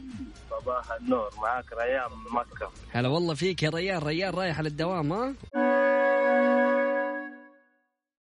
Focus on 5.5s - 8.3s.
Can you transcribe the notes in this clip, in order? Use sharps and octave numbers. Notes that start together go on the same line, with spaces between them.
B3 D4 C#5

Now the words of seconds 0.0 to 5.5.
صباح النور. معاك ريان من مكة. هلا والله فيك يا ريان. ريان رايح على الدوام ها؟